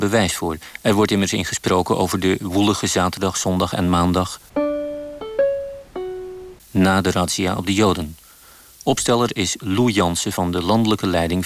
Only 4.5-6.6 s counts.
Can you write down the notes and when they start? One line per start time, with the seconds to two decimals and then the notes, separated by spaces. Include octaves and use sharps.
4.56 D4
5.21 A4
5.39 C#5
5.96 F#4